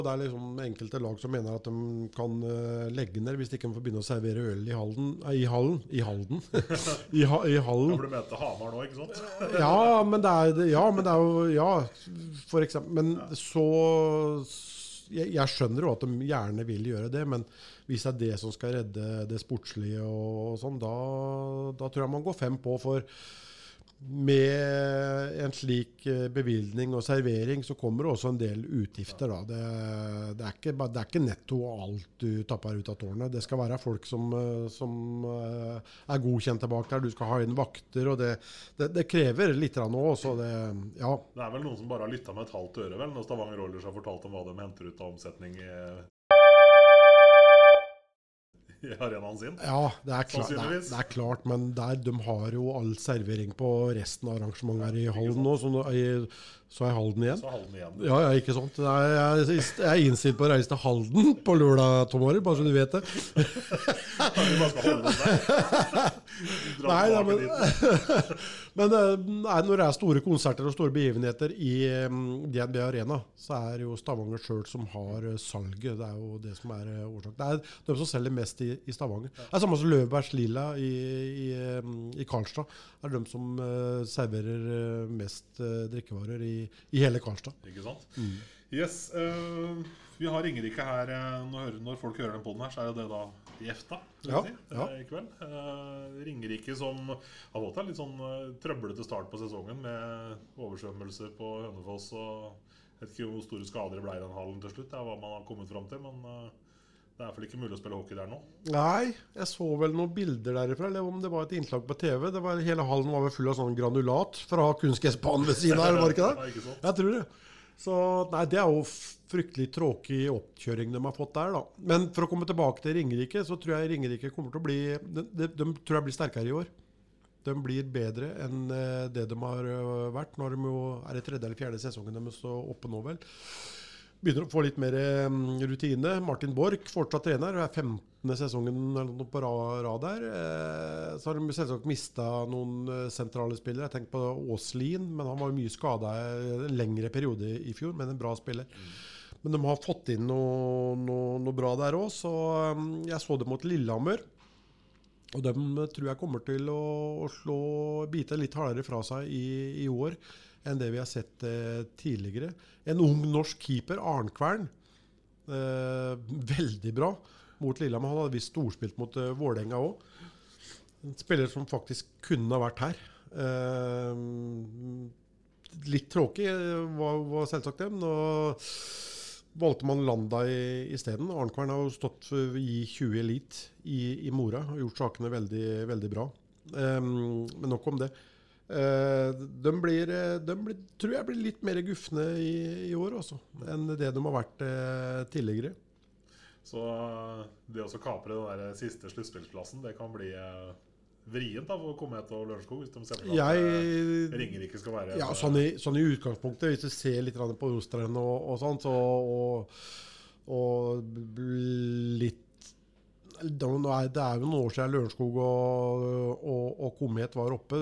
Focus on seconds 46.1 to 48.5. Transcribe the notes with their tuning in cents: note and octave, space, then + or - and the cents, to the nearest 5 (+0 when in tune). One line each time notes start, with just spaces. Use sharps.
D5 +0 G5 +5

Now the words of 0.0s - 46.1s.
Det er liksom enkelte lag som mener at de kan eh, legge ned hvis de ikke får begynne å servere øl i Halden. Nei, i Hallen. I Halden. I, ha, I Hallen. Ja, du mente Hamar nå, ikke sant? Ja, men det er, ja, men det er jo Ja, for eksempel. Men så jeg, skjønner jo at de gjerne vil gjøre det, men hvis det er det som skal redde det sportslige, og, sånn, da, da tror jeg man går fem på. For med en slik eh, bevilgning og servering, så kommer det også en del utgifter. Da. Det, det, er ikke, det er ikke netto alt du tapper ut av tårnet. Det skal være folk som, eh, som eh, er godkjente bak der. Du skal ha inn vakter. og Det, det, krever litt nå. Så det, ja. Det er vel noen som bare har lytta med et halvt øre vel, når Stavanger Oilers har fortalt om hva de henter ut av omsetning i,